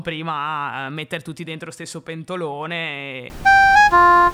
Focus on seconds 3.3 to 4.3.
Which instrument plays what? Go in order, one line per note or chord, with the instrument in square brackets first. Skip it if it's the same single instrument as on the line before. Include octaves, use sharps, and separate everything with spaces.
[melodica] G5
G#5
F4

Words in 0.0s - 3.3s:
prima, a mettere tutti dentro lo stesso pentolone